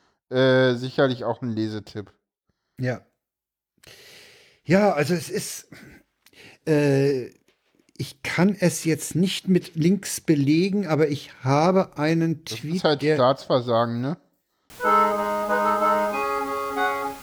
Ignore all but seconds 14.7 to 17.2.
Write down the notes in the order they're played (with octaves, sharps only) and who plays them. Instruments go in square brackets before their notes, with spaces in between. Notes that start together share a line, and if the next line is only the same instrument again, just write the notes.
[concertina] B4
G#3 D#4 G#4 A4
G#3 D#4 G#4
G#3 D#4 G#4 B4
A4
G#3 D#4 G#4 A4
C#4 G#4 G#5
C#4 G#4
C#4 G#4 F#5